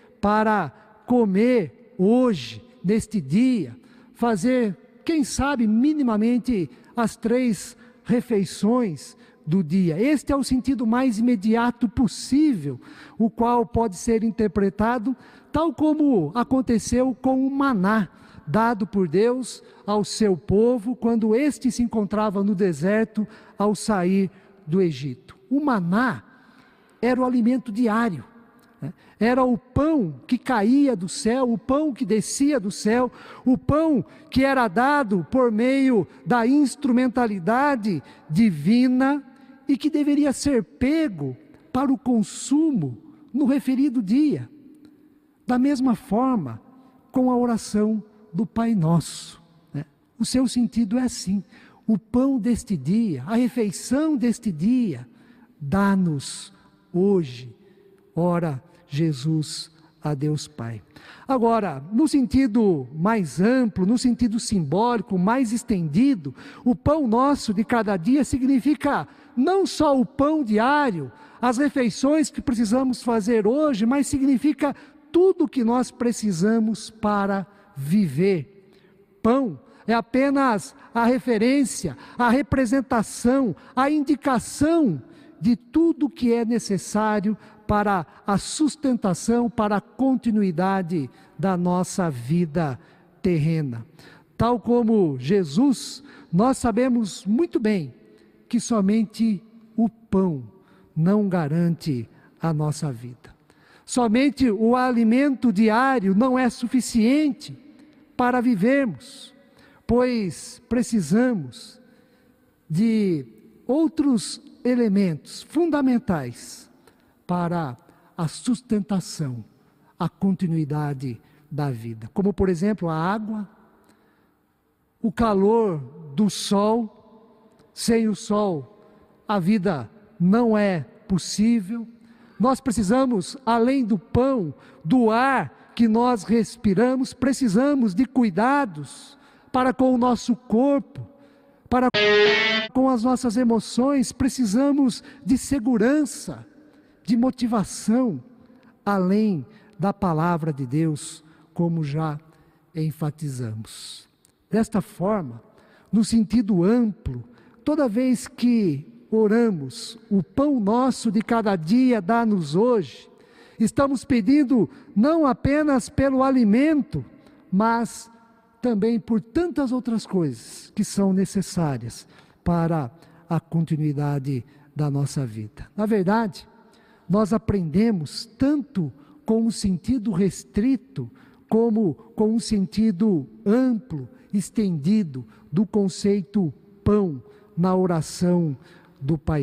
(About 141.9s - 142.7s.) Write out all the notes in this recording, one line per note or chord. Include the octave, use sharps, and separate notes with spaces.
G#3
A3